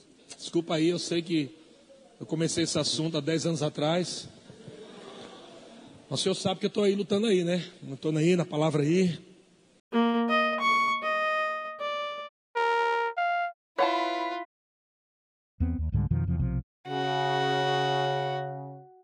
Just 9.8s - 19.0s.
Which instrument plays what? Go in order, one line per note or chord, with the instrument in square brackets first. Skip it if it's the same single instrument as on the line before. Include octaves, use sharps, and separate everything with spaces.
[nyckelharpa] A#3
D#5
C#6
D#5
D5
[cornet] A#4
F5
[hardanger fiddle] E4 [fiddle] F4 [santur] B4 [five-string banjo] C#5 F#5 A5
[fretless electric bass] E2 B3 C4
D#2
C2 G#2 D3 G3
F2 B2 D#3 F3
E2 C3 F3
B1 C3 F3
[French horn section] C#3 [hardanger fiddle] F#4